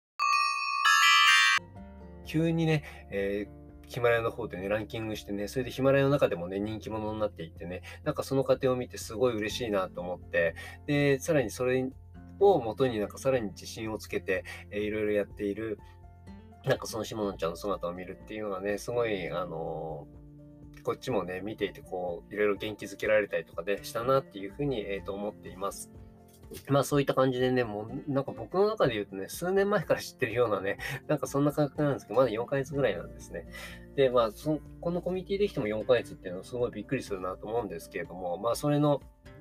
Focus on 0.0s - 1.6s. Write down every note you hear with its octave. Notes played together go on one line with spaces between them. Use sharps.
C#6 D6
D#7
C#6 D#6 E6 G#6 A6 F#7
D6 B6 D7 G7
G6 A#6 C7 F7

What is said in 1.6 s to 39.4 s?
急にね、えーヒマラヤの方でね、ランキングしてね、それでヒマラヤの中でもね、人気者になっていってね、なんかその過程を見てすごい嬉しいなと思って、で、さらにそれを元になんかさらに自信をつけて、えー、いろいろやっている、なんかその下野ちゃんの姿を見るっていうのがね、すごい、あのー、こっちもね、見ていて、こう、いろいろ元気づけられたりとかでしたなっていうふうに、えっ、ー、と、思っています。まあそういった感じでね、もうなんか僕の中で言うとね、数年前から知ってるようなね、 なんかそんな感覚なんですけど、まだ4ヶ月ぐらいなんですね。で、まあそ、このコミュニティできても4ヶ月っていうのはすごいびっくりするなと思うんですけれども、まあそれの、